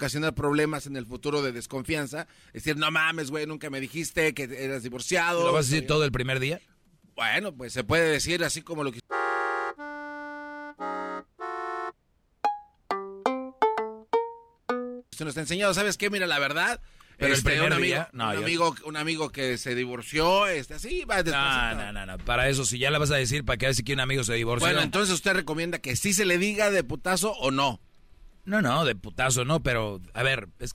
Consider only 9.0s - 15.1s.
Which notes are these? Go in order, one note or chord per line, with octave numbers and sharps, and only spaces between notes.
F4 G4 G#4 A#4 C#5
D4
F#3 C#4 D#4 G#4
F4 F#4 A4
G#5
G3
C4
A4
A3
A#4
B3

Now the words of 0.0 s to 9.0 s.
ocasionar problemas en el futuro de desconfianza. Es decir, no mames, güey, nunca me dijiste que eras divorciado. ¿Lo vas a decir todo el primer día? Bueno, pues se puede decir así como lo que